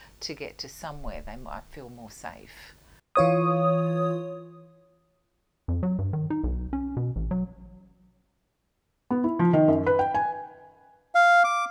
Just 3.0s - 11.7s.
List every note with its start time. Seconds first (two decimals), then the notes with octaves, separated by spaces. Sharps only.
3.16 E3 F4 C#5 D#6
5.68 F2
5.83 F#3
5.99 G2
6.13 D#3
6.30 D#4
6.44 B1
6.73 C#4
6.97 B2
7.16 A1
7.31 F#3
9.10 B3
9.24 E4
9.39 F3
9.53 D#3
9.68 F#2
9.86 B4
9.99 G5
10.14 G#5
11.15 F5
11.44 D6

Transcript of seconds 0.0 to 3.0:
to get to somewhere they might feel more safe